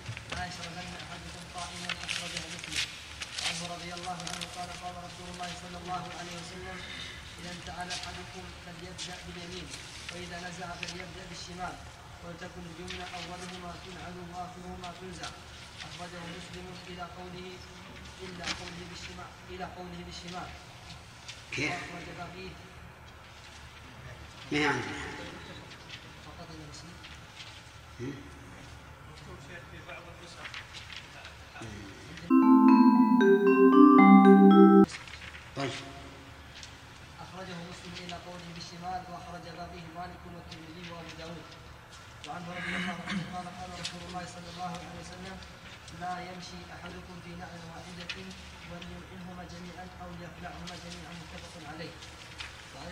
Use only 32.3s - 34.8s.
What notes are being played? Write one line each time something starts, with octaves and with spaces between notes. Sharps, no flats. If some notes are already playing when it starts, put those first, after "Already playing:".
Already playing: C4 E4
A3
B3
F#3
G4
C4
D4
G3
G4
E4